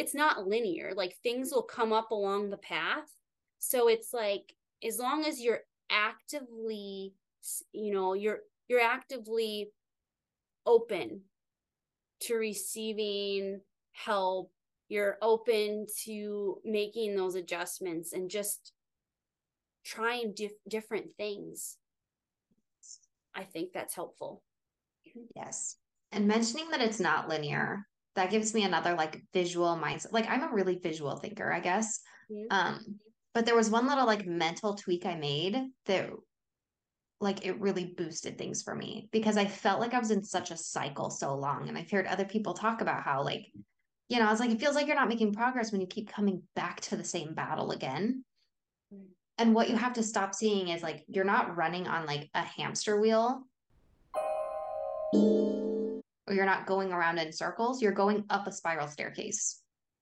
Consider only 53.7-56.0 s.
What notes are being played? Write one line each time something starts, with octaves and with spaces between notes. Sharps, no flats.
C#5 D#5 E5 F#5 G5 C6
G#3 C4 D4 F4 A4